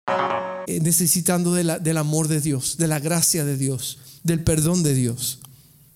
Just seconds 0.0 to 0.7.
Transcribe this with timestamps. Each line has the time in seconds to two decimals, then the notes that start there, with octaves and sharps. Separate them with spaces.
0.07 G#2 B2 F#3
0.19 A#2 C#3
0.30 F#2 A#2 F#3